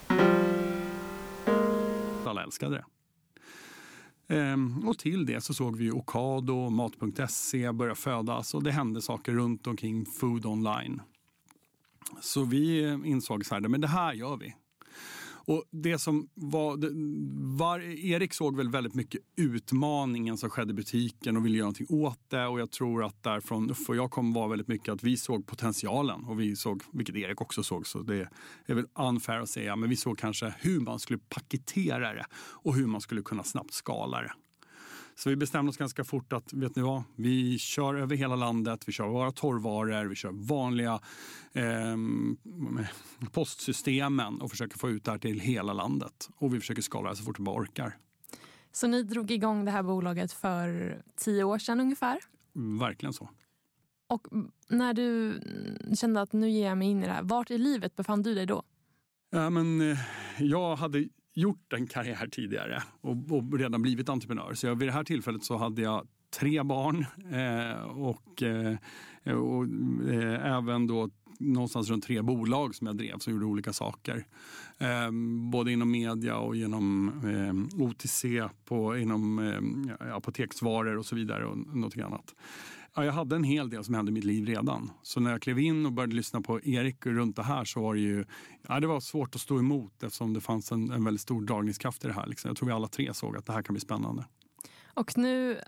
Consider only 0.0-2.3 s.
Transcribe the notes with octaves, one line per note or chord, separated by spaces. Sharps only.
F#3
F3 G3
G#3 A#3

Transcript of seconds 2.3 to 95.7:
alla älskade det. Ehm, och till det så såg vi Ocado, Mat.se börja födas och det hände saker runt omkring Food Online. Så vi eh, insåg så här, men det här gör vi. Och det som var, var, Erik såg väl väldigt mycket utmaningen som skedde i butiken och ville göra någonting åt det. Och jag tror att därifrån Uffe och jag kom var väldigt mycket att vi såg potentialen och vi såg, vilket Erik också såg, så det är väl unfair att säga, men vi såg kanske hur man skulle paketera det och hur man skulle kunna snabbt skala det. Så vi bestämde oss ganska fort att, vet ni vad, vi kör över hela landet, vi kör våra torrvaror, vi kör vanliga eh, postsystemen och försöker få ut det här till hela landet. Och vi försöker skala det så fort vi bara orkar. Så ni drog igång det här bolaget för tio år sedan ungefär? Verkligen så. Och när du kände att nu ger jag mig in i det här, vart i livet befann du dig då? Ja, men, eh, jag hade gjort en karriär tidigare och, och redan blivit entreprenör. Så jag, vid det här tillfället så hade jag tre barn eh, och, eh, och eh, även då någonstans runt tre bolag som jag drev som gjorde olika saker. Eh, både inom media och genom eh, OTC, på, inom eh, apoteksvaror och så vidare och något annat. Ja, jag hade en hel del som hände i mitt liv redan. Så när jag klev in och började lyssna på Erik runt det här så var det ju ja, det var svårt att stå emot eftersom det fanns en, en väldigt stor dragningskraft i det här. Liksom. Jag tror vi alla tre såg att det här kan bli spännande. Och nu,